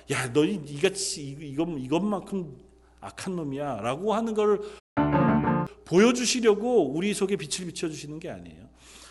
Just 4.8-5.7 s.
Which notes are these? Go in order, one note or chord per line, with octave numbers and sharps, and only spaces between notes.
D2 D4
D3 F3 C#4
A#3
D2 A3
D3 F3 A#3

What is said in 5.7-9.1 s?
보여주시려고 우리 속에 빛을 비춰주시는 게 아니에요.